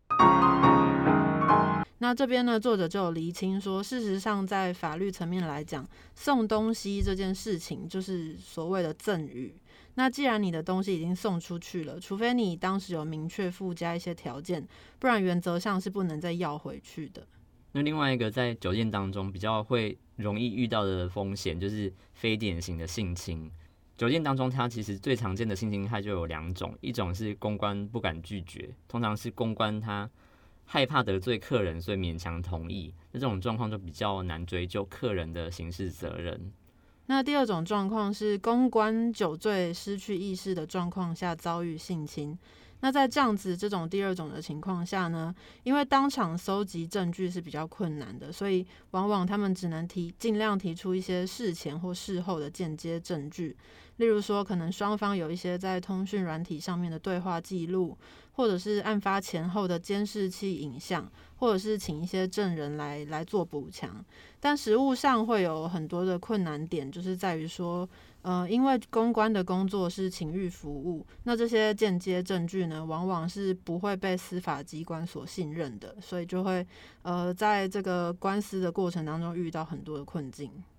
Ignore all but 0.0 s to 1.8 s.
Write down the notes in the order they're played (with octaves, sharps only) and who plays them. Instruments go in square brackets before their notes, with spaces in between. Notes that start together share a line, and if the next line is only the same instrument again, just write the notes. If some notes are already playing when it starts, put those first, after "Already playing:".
[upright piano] D#6
C#2 C#3 F3 A#5 C#6
C6 D#6
D#2 C#3 F3 G#3 A#5 C#6
F#2 D#3 G#3
C#6
F#2 D#3 G#3 G#5 C6